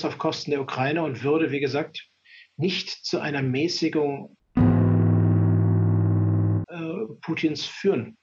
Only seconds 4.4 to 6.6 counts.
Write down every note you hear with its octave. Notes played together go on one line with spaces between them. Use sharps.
G#2 E3 B3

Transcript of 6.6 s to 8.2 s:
äh, Putins führen.